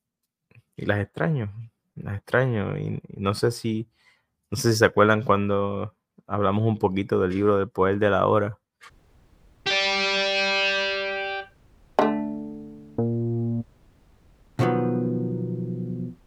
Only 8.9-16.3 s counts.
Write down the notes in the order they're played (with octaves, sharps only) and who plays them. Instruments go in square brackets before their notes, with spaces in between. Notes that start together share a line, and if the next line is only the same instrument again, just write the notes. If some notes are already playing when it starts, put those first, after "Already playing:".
[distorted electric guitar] G4 D5
[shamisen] D3 A3
[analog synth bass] A#2
[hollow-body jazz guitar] B2 D#3 F3 F#3 B3